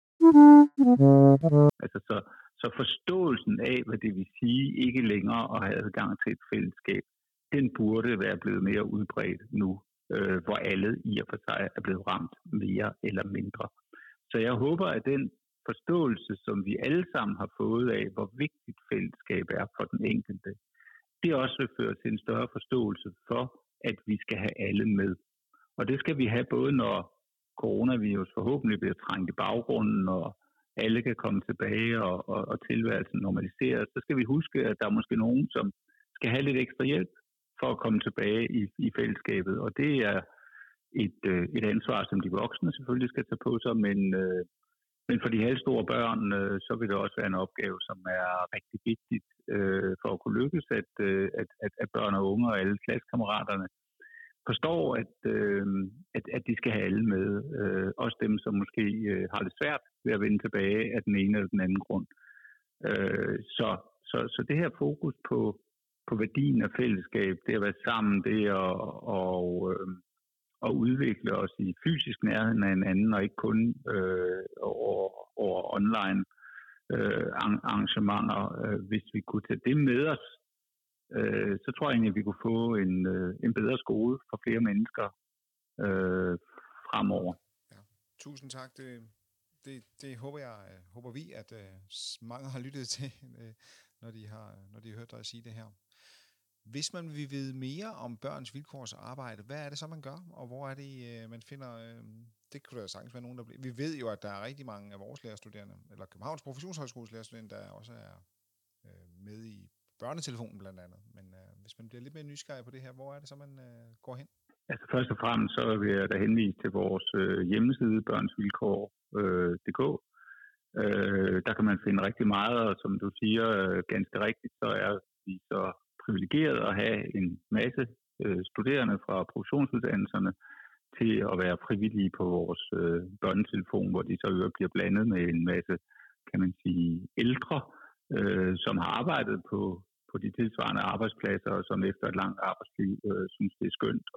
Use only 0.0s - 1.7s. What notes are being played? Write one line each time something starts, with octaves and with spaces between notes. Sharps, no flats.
E4
D4
C#4
B3
C#3
E3
D3